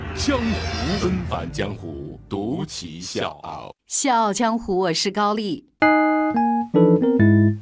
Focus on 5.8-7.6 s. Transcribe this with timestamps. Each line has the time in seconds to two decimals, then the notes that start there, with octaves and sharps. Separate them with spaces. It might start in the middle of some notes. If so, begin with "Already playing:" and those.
5.82 D#4 D#5 G#5 D#6 F#6 C7
6.34 A#3 G#5
6.74 E3 F3 D4 D#4 A4 B4
7.01 B3 C4 A#4
7.19 G#2 G#3 E4 A6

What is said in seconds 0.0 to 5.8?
江湖，纷繁江湖，独骑笑傲。笑傲江湖，我是高丽。